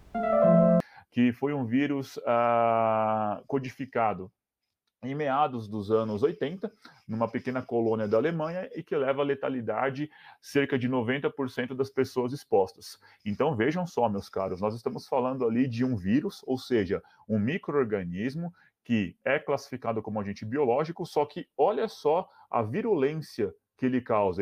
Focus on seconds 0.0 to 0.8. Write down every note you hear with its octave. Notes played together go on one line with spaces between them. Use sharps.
A3 F5
E5
D5
F3 C5 E5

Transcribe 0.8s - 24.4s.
que foi um vírus ah, codificado em meados dos anos 80, numa pequena colônia da Alemanha, e que leva a letalidade cerca de 90% das pessoas expostas. Então vejam só, meus caros, nós estamos falando ali de um vírus, ou seja, um microorganismo que é classificado como agente biológico, só que olha só a virulência que ele causa.